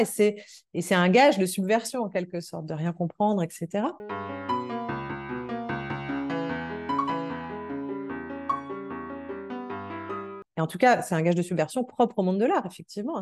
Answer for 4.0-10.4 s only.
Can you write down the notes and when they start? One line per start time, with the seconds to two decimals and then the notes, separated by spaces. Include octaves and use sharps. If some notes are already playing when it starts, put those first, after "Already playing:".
Already playing: G#3
4.09 G2
4.29 C#4
4.49 B2 B5
4.69 A#3
4.89 C#2
5.09 C#2
5.29 B2
5.49 A#3
5.69 C#2
5.90 C#2
6.09 C#3
6.30 E3
6.49 E2
6.70 G#3
6.89 C#3 B5
6.99 C#6
7.08 E3 B5
7.30 E2
7.50 G#3
7.69 C#3
7.89 G3
8.09 E2
8.30 C#4
8.49 C#3 C#6
8.70 G3
8.90 E2
9.10 C#4
9.29 G3
9.50 B3
9.70 G2
9.90 E4
10.09 G3 D#6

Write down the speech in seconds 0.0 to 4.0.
Et c'est c'est un gage de subversion en quelque sorte, de rien comprendre, etc.